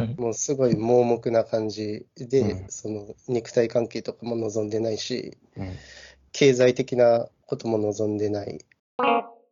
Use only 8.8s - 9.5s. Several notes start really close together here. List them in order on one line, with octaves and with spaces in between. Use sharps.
B3 C#4 A#3